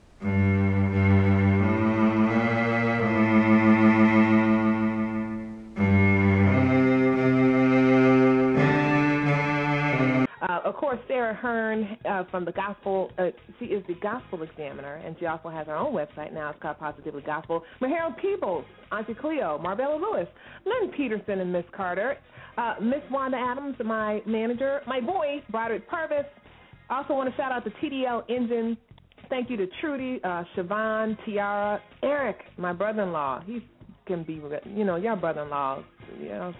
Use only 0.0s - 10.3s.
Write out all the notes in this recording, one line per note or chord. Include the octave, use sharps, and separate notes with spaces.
G2
G2
A2
A#2
A2
G2
C3
C3
D3
D3
C3